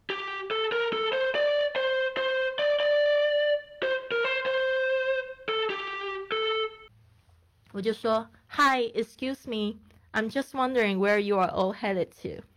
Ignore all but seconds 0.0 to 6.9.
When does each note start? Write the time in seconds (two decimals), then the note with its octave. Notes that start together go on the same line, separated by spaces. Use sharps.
0.10 G4
0.51 A4
0.72 A#4
0.93 A4
1.13 C5
1.35 D5
1.76 C5
2.17 C5
2.59 D5
2.80 D5
3.83 C5
4.12 A#4
4.24 C5
4.46 C5
5.49 A4
5.70 G4
6.32 A4